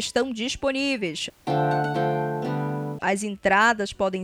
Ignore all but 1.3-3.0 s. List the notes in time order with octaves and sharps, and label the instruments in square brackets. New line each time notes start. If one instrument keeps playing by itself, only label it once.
[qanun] D3 F3 A3 G5
F#5
F#5
D3 F3 A3 G5
D3 G3 B3